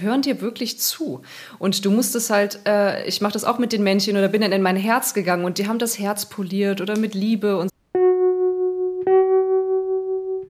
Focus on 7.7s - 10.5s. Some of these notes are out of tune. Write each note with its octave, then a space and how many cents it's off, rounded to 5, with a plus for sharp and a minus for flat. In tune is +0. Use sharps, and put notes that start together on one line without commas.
F#4 -15
F#4 +40